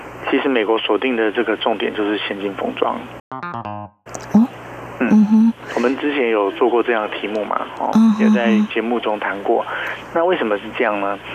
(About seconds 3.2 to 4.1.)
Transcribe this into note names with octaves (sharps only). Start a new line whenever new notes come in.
C3
F3
A#2
G#2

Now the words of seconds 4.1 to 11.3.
哦，嗯哼，我们之前有做过这样的题目嘛？哦，也在节目中谈过。那为什么是这样呢？